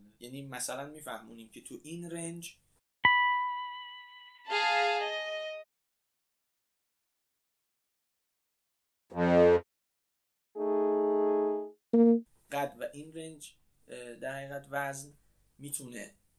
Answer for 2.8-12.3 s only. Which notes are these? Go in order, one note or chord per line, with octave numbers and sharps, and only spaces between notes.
B5
G#4 F5 A5
D#5
F2
A3 D#4 G#4
A#3